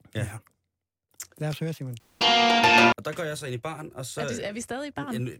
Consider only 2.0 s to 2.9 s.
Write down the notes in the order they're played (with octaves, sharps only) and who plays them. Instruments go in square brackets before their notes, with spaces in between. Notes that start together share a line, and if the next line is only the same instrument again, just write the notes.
[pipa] B2 [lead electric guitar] A#3
[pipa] A#4
[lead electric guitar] A#2 [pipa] A5
[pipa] G3 F4 F5